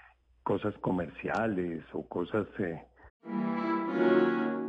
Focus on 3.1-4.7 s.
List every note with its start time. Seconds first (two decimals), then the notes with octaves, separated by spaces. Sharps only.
3.24 E3 G3 A#3
3.56 E4
3.87 D#3 F#3 A#3 C#4 F4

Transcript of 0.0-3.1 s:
cosas comerciales o cosas eh,